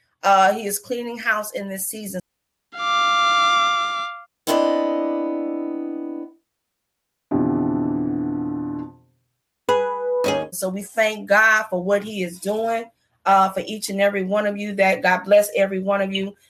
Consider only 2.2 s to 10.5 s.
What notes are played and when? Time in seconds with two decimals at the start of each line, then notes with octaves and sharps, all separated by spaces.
2.78 F5 D6
4.47 B3 C4 D4 E4 D5 D#5
7.31 F2 B2 D3 E3 G4
9.69 G#4 B4
10.24 D#2 C#4 G#4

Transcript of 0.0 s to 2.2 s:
Uh, he is cleaning house in this season.